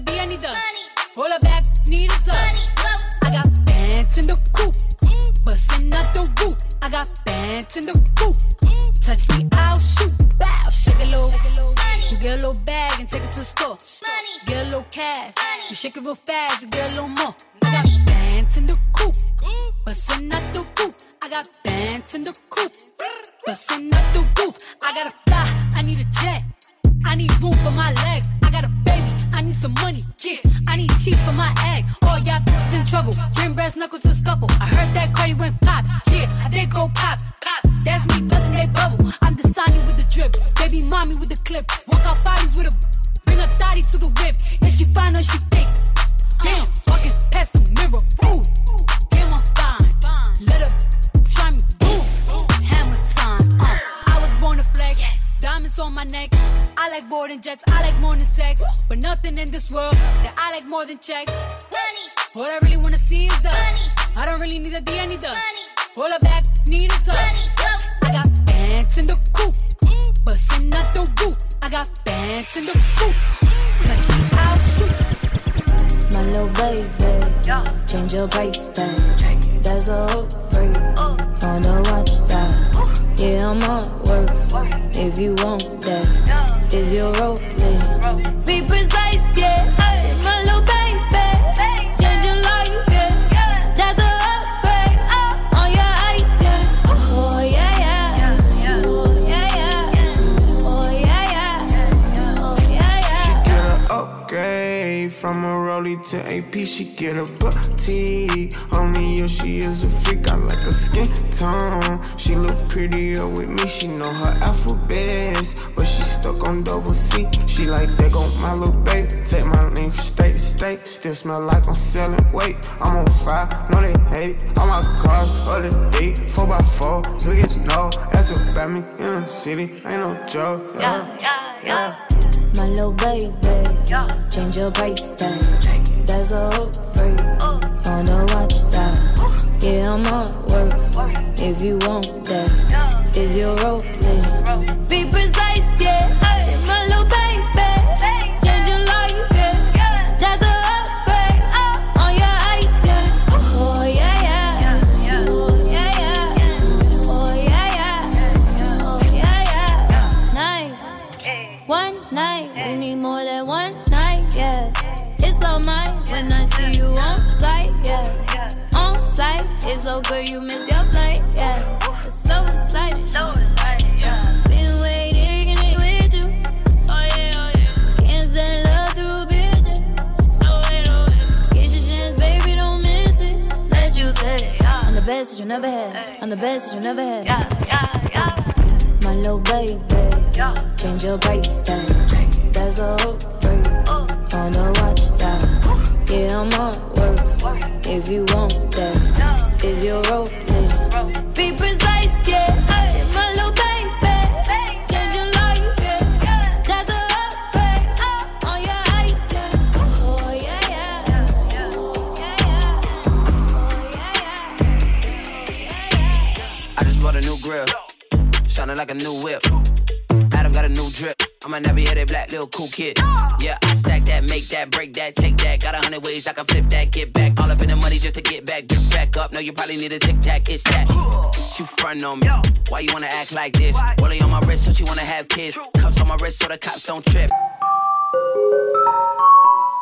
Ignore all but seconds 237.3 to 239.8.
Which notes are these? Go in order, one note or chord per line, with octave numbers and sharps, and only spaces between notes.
G5
D6
C5
G#4
C#5
E6
A#5
C#6
B5